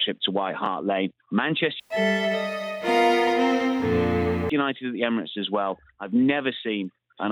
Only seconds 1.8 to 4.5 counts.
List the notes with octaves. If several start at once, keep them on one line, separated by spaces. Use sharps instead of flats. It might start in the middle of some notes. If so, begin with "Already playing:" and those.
G3 A4 E5
D#5
B3 F4 A#4 F5 A#5
C4
F2 A#2 D3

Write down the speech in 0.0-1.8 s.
trip to White Hart Lane. Manchester